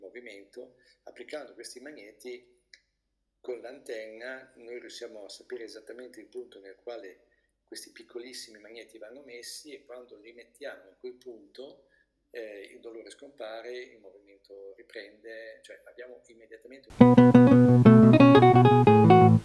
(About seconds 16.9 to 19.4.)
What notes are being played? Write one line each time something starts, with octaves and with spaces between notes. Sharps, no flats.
B2 B3
B2 B3
B2 B3
C#4
B2 B3
B2
B2 A3
B2
D#4
B2 C#4
B2 G#4
F#4
B2 F#4
G#4
B2
A2 G#4
E3
F#4
A2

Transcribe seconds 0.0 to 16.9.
movimento, applicando questi magneti con l'antenna noi riusciamo a sapere esattamente il punto nel quale questi piccolissimi magneti vanno messi e quando li mettiamo in quel punto eh, il dolore scompare, il movimento riprende, cioè abbiamo immediatamente